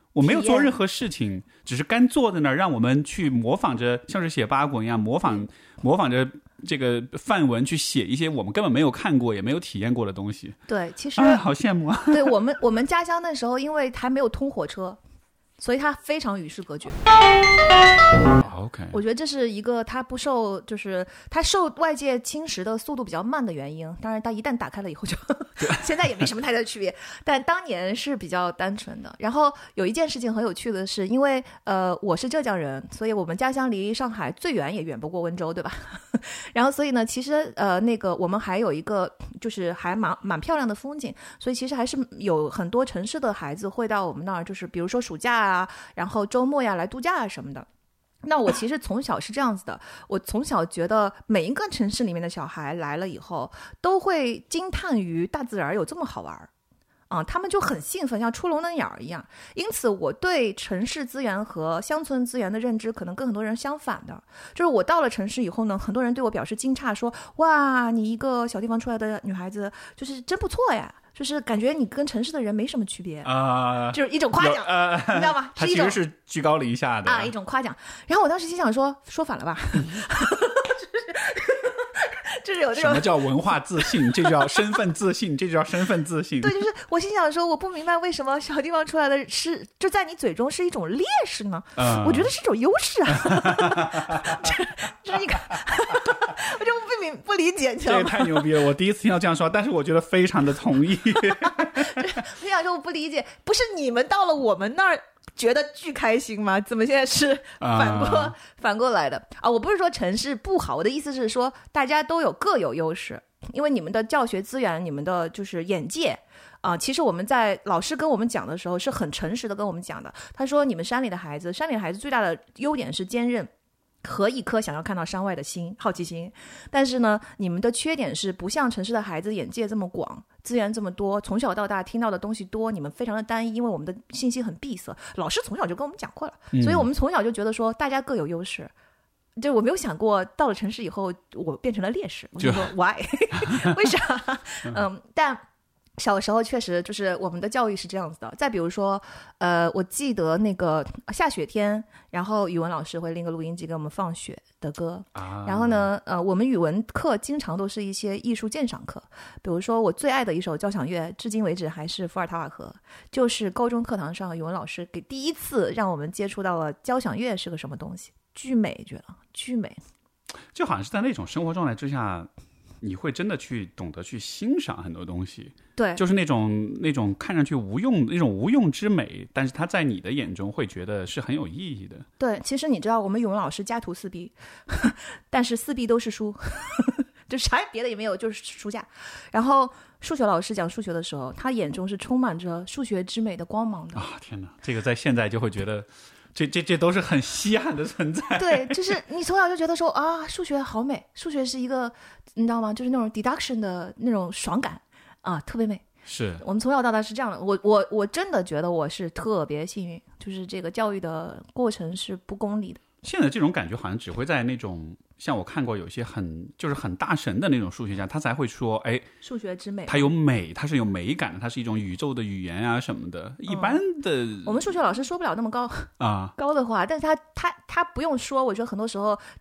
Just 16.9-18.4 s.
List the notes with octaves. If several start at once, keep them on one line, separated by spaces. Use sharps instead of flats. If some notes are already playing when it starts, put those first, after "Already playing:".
A4
G4
C7
D#5
F#4
B6
E5
A#1
C3